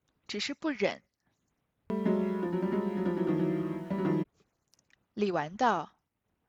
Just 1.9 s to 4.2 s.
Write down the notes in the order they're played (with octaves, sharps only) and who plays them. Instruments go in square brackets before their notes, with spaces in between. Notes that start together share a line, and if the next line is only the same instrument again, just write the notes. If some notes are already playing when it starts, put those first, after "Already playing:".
Already playing: [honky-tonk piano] G3 A3
F#3 G#3
F3
F#3
G3
F#3 G#3
F#3
F3 G3
E3 F#3
D#3 F3
E3 F#3
G3
F#3
D#3 F3